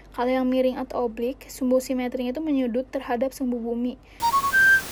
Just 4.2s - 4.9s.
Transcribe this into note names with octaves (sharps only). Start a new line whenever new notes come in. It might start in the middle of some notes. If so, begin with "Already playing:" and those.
A#5
C#6
C#6
G6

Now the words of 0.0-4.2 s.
Kalau yang miring atau oblik, sumbu simetrinya itu menyudut terhadap sumbu bumi.